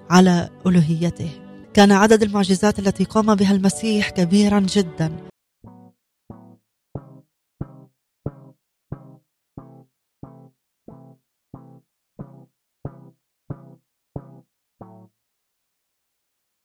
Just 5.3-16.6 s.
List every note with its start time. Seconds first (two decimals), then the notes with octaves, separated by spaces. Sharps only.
5.64 A2 F#3 B3
6.30 A2 F#3 B3
6.95 C3 D#3 G3 C4
7.60 C3 D#3 G3 C4
8.26 C3 D#3 G3 C4
8.91 C3 D#3 G3 C4
9.57 C3 E3 A3
10.23 C3 E3 A3
10.88 C3 E3 A3
11.53 C3 E3 A3
12.19 C3 E3 G3 B3
12.84 C3 E3 G3 B3
13.50 C3 E3 G3 B3
14.15 C3 E3 G3 B3
14.80 A2 F#3 A3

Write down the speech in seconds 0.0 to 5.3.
على ألوهيته. كان عدد المعجزات التي قام بها المسيح كبيرا جدا